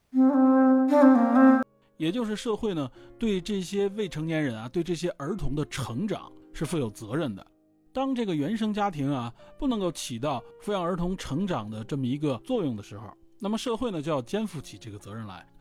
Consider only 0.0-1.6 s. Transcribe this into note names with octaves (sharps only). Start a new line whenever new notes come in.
C4
D4
C4
D4
C4
A#3
C4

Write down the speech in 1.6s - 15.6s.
也就是社会呢对这些未成年人啊，对这些儿童的成长是负有责任的。当这个原生家庭啊不能够起到抚养儿童成长的这么一个作用的时候，那么社会呢就要肩负起这个责任来。